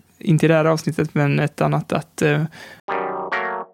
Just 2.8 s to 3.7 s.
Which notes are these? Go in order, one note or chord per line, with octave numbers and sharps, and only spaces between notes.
F#2 D#3 G3
F#3 A3 A#3 A#4